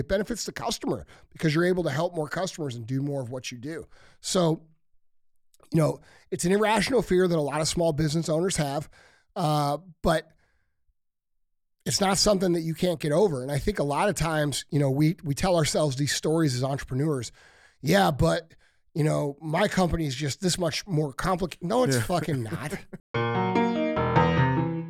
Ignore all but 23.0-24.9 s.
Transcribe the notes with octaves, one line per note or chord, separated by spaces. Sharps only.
A#2
F#3
A#3
D#4
E1
E2
C3
E3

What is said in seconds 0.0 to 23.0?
it benefits the customer because you're able to help more customers and do more of what you do. So, you know, it's an irrational fear that a lot of small business owners have. Uh, but it's not something that you can't get over. And I think a lot of times, you know, we we tell ourselves these stories as entrepreneurs. Yeah, but you know, my company is just this much more complicated. No, it's fucking not.